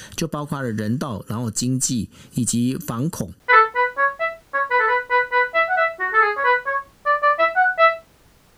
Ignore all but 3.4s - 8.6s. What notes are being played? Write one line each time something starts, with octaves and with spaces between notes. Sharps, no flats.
B4
A4
B4
C#5
E5
C#5
B4
A4
B4
B4
B4
E5
F#5
E5
F#4
A4
G#4
C#5
B4
C#5
D5
D5
E5
F#5
E5